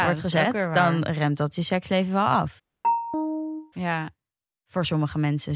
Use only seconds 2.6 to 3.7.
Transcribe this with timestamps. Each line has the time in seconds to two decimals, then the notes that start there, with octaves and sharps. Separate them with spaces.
2.85 A#5
3.14 D#4